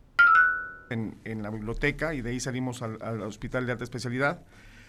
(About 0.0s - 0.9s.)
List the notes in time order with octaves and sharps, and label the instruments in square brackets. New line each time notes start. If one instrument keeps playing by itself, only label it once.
[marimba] F6
E6
F#6